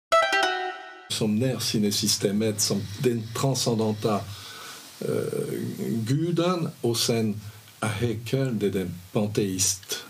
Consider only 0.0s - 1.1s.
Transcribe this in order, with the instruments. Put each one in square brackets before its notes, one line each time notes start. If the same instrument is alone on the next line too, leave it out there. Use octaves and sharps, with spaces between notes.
[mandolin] E5
G5
G4
F#4